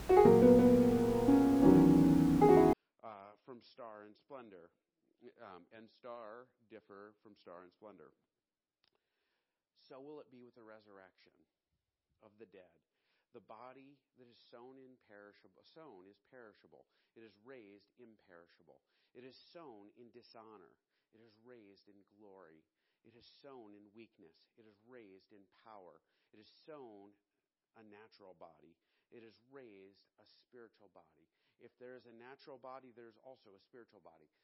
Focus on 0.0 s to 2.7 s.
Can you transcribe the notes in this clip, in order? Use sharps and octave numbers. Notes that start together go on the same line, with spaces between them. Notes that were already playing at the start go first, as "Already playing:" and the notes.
F#4
G#4
A#2 F#3 A#4
B3
B3
C#4
E2 D#3 F#3 C#4
G#4
F#4
E4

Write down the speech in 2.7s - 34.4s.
uh, from star in splendor, um, and star differ from star in splendor. So will it be with the resurrection of the dead. The body that is sown sown is perishable. It is raised imperishable. It is sown in dishonor. It is raised in glory. It is sown in weakness. It is raised in power. It is sown a natural body. It is raised a spiritual body. If there is a natural body, there's also a spiritual body.